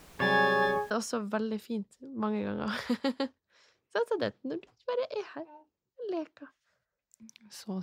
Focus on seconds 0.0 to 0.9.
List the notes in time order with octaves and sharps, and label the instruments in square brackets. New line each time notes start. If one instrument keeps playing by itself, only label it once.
[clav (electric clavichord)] C3 F#3 G3 [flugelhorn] G#4 [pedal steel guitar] C#5 [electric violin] G#5 A6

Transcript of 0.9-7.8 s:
det er også veldig fint mange ganger. Så altså det, når du bare er her og leker. Så